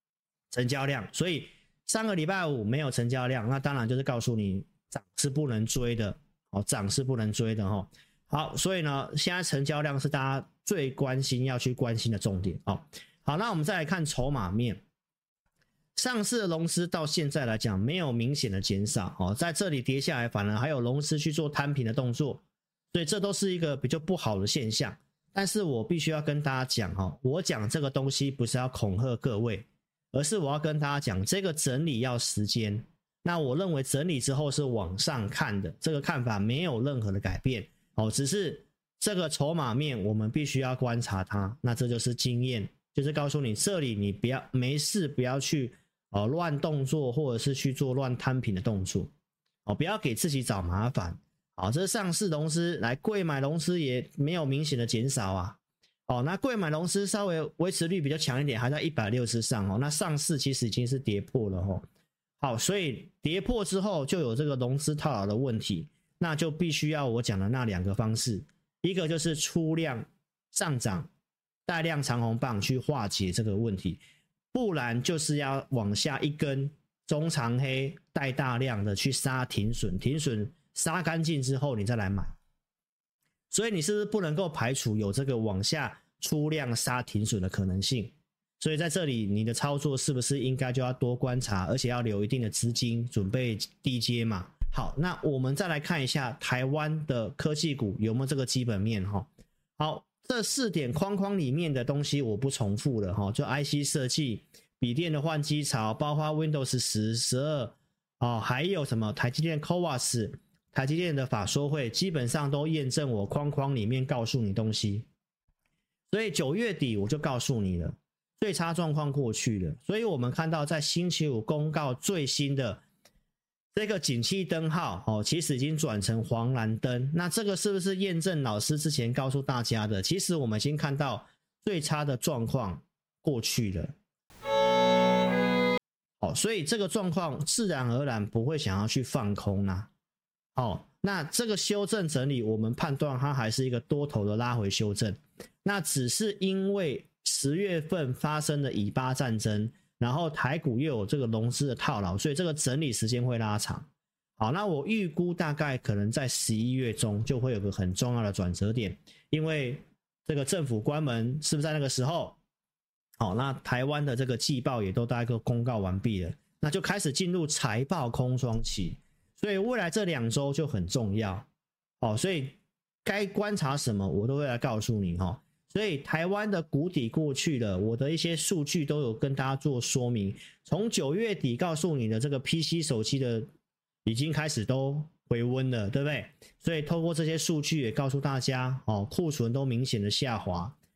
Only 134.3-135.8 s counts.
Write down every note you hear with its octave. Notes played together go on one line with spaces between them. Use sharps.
B2 F#3 B3 A4 C#5
G#4 B4